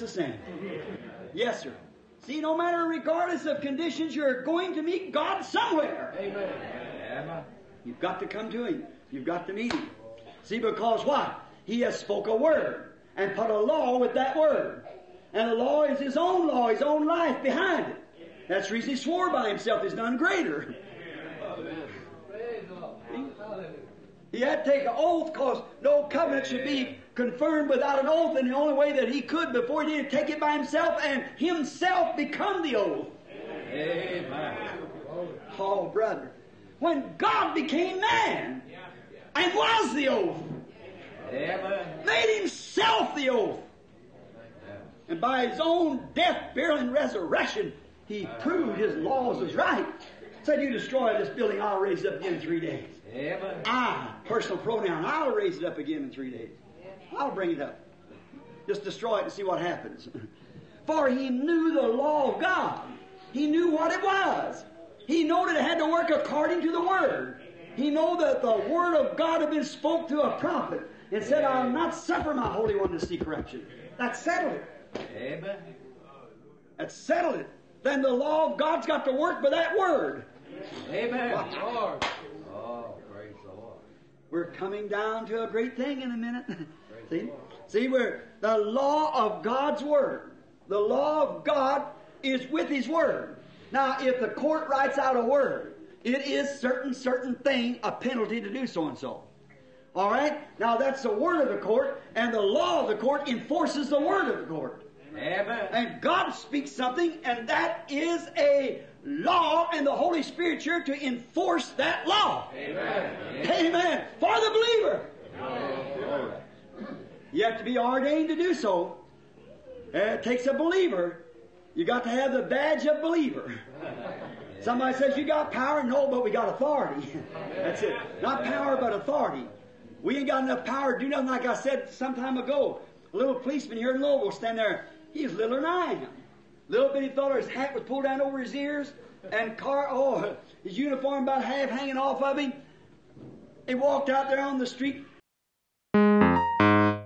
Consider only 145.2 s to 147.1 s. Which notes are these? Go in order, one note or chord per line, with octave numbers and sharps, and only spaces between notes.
G#3
F2
A#5
G#2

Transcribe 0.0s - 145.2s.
the same. Yes, sir. See, no matter regardless of conditions, you're going to meet God somewhere. Amen. You've got to come to Him. You've got to meet Him. See, because why? He has spoke a word and put a law with that word. And the law is His own law, His own life behind it. That's the reason He swore by Himself He's none greater. He had to take an oath because no covenant should be confirmed without an oath, and the only way that he could before he did take it by himself and himself become the oath. Amen. Oh, brother. When God became man and was the oath, Amen. made himself the oath. And by his own death, burial, and resurrection, he proved his laws was right. Said, you destroy this building, I'll raise it up again in three days. I, personal pronoun, I'll raise it up again in three days. I'll bring it up. Just destroy it and see what happens. For he knew the law of God. He knew what it was. He knew that it had to work according to the Word. He knew that the Word of God had been spoke to a prophet and said, I'll not suffer my Holy One to see corruption. That settled it. Amen. That settled it. Then the law of God's got to work by that Word. Amen. Lord. Oh, praise the Lord. We're coming down to a great thing in a minute. See? See, we're the law of God's Word, the law of God is with His Word. Now, if the court writes out a word, it is certain, certain thing, a penalty to do so and so. Alright? Now that's the word of the court, and the law of the court enforces the word of the court. Amen. And God speaks something, and that is a law, and the Holy Spirit's here to enforce that law. Amen. Amen. For the believer. You have to be ordained to do so. Uh, It takes a believer. You got to have the badge of believer. Somebody says you got power. No, but we got authority. That's it. Not power, but authority. We ain't got enough power to do nothing. Like I said some time ago, a little policeman here in Louisville stand there. He's littler than I am. Little bitty feller, his hat was pulled down over his ears, and car, oh, his uniform about half hanging off of him. He walked out there on the street,